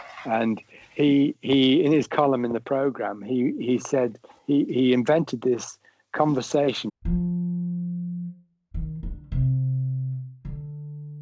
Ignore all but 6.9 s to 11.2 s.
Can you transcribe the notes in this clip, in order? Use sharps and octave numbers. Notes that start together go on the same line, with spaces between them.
F3
D#3
D3
C3
D3